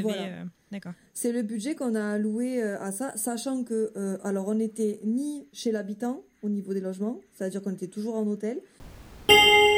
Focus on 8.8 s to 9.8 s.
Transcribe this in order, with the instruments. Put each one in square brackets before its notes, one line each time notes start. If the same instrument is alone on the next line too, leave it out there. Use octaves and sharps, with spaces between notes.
[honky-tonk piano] G#4 [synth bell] C7 F7 G7